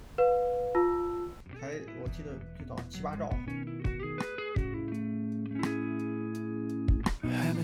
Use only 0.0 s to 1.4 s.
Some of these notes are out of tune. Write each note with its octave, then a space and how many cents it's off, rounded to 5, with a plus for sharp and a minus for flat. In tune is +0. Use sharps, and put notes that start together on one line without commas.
B4 +0 F5 +30
F4 +5 A5 +0 E6 +10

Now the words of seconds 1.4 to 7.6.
才我记得最早七八兆。